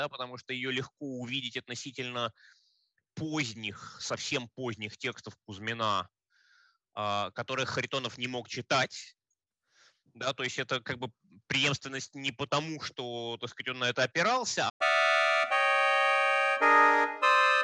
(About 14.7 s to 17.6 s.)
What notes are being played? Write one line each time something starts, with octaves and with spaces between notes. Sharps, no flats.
D5 E5 F#5 D6 D#6 F6
C#5 D#5 G5
D4 G#4 A#4 D#5
C5 D5 C6 D#6 E6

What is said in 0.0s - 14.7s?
да, потому что ее легко увидеть относительно поздних, совсем поздних текстов Кузьмина, э, которых Харитонов не мог читать, да, то есть это как бы преемственность не потому, что, так сказать, он на это опирался,